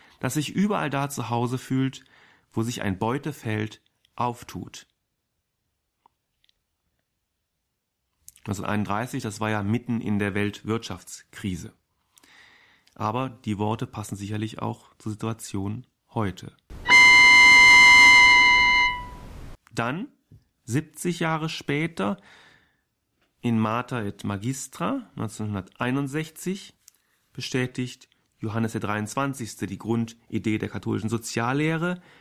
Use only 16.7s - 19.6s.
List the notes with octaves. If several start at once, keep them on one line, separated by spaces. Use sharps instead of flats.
B5 C7